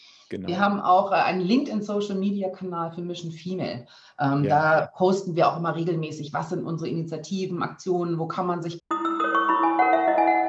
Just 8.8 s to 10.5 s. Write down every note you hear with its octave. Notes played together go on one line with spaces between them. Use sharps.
E4 D#6
E6
A#4 C#5 D#6
C#6
E4 B5
G#5
A#4 C#5 F#5
E5
E4 D#5
G#5
F#5